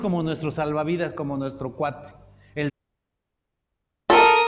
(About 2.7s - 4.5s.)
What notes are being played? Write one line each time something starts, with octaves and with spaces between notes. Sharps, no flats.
A4 A#4 D#6